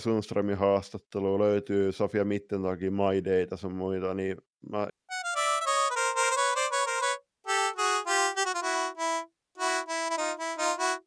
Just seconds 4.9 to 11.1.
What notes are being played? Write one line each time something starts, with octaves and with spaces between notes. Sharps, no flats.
F#5
F5
D5 E5
E5
C#5 D#5
B4
A#4 C5
A#4 C5
C5
B4 C#5
C5 D5
B4 C#5
A#4 C5
B4 C#5
G4 A4
F#4 G#4
F4 G4
G4
F#4
F4
E4 F#4
E4
E4 F#4
E4
E4
D#4 F4
E4
D#4 F4
E4 F#4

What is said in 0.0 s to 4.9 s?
Sundströmin haastattelu, löytyy Sofia Mittentakin My Data sun muita, niin mä